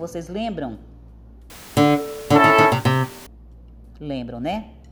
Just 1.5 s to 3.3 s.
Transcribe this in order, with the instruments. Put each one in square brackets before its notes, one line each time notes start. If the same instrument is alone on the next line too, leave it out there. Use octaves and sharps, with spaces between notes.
[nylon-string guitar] D3
[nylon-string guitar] D3 [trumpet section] C#4 E4 A4
[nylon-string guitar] D#3
D#3
C3
C3